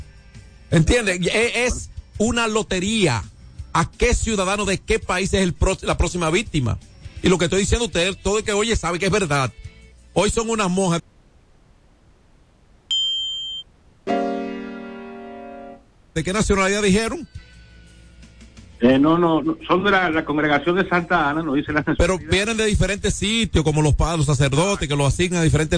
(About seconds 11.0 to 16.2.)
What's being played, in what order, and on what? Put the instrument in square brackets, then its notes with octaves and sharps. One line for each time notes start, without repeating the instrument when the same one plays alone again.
[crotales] G7
[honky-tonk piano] G3 A#3 C#4 F5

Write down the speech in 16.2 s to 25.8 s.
¿De qué nacionalidad dijeron? Eh, no, no, no, son de la, la congregación de Santa Ana, no dice la Pero vienen de diferentes sitios, como los padres, los sacerdotes, que los asignan a diferentes